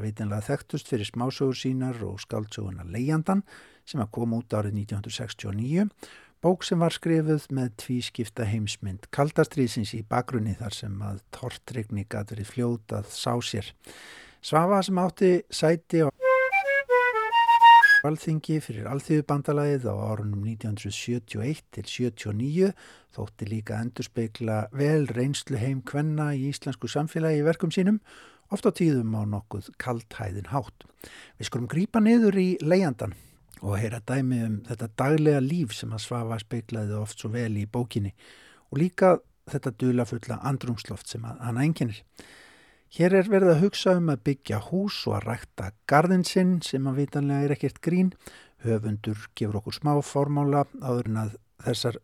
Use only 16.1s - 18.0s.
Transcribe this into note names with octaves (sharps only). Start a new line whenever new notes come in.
C5
G5
C#5
B4
A4
A#5
A#5
A#5
G#6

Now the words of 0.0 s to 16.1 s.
vitinlega þekktust fyrir smásögur sínar og skáldsöguna Leiandan sem að koma út árið 1969 Bók sem var skrifuð með tvískipta heimsmynd kaldastriðsins í bakgrunni þar sem að tortrygni gæti verið fljótað sá sér. Svafa sem átti sæti á